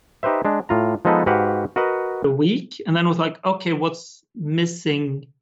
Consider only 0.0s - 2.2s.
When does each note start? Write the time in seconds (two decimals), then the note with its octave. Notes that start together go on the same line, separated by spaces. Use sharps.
0.23 D#4 G4 B4 C5 E5
0.45 G#3 D4
0.69 A2 F4 A#5
1.05 F3 G#3 B3 D#4 A4 B4
1.26 G#2 F#4 G4 B4 F5 F#5
1.76 F#4 A#4 B4 D#5 F#5